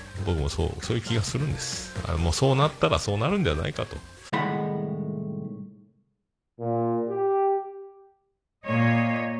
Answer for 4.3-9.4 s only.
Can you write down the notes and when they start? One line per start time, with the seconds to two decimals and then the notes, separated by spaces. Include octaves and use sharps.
4.33 C2 A2 D#3 G#3 F#5 B5
6.58 A#2
7.09 G4
8.65 A#2 C#5 D#5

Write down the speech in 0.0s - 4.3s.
僕もそう、そういう気がするんです。あもうそうなったらそうなるんではないかと